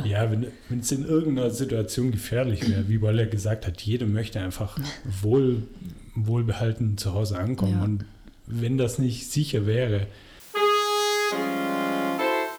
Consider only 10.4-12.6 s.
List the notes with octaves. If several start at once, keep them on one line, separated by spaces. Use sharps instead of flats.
G#4
F3 G3 G#3 C#4 F4
E4 F#4 A4 C5